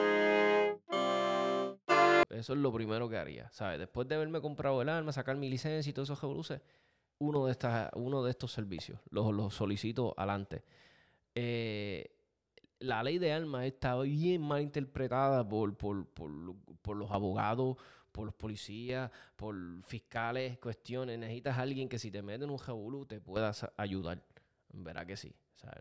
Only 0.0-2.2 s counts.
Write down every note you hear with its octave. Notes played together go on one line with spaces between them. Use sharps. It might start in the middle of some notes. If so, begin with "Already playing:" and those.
Already playing: G#2 F3 G#3 D#4 G#4
C3 G3 C4 F4
D3 G3 D4 F4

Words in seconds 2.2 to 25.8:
Eso es lo primero que haría, ¿sabes? Después de haberme comprado el arma, sacar mi licencia y todo eso que uno de, estas, uno de estos servicios. Los, los solicito adelante. Eh, la ley de armas está bien mal interpretada por, por, por, los abogados, por los policías, por fiscales, cuestiones. Necesitas a alguien que si te mete en un jabulú te pueda ayudar. Verá que sí. ¿sabes?